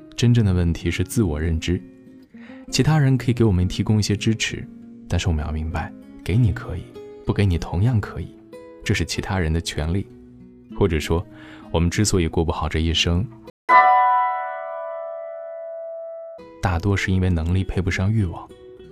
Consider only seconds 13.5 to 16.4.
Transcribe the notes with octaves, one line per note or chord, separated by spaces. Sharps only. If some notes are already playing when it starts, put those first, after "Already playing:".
D5 E5 F#5 B5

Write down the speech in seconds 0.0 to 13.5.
真正的问题是自我认知。其他人可以给我们提供一些支持，但是我们要明白，给你可以，不给你同样可以，这是其他人的权利。或者说，我们之所以过不好这一生，